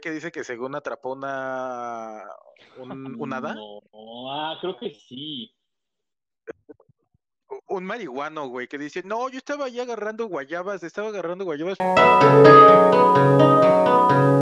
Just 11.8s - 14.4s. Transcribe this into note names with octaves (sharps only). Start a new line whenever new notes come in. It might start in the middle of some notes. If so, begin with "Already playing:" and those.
Already playing: F#3
B3 E5
C#3 A4
D#4 G#4
F#3
B3
C#3
D#4
F#3
B3
C#3